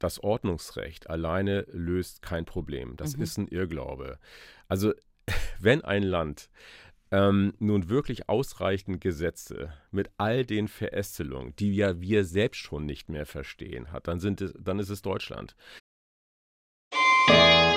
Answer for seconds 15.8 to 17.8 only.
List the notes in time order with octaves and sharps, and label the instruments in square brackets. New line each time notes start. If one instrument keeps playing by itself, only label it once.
[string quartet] C6 D6
[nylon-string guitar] E2 D5 [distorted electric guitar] G#4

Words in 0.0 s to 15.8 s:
Das Ordnungsrecht alleine löst kein Problem. Das mhm. ist ein Irrglaube. Also, wenn ein Land ähm, nun wirklich ausreichend Gesetze mit all den Verästelungen, die ja wir selbst schon nicht mehr verstehen hat, dann, sind es, dann ist es Deutschland.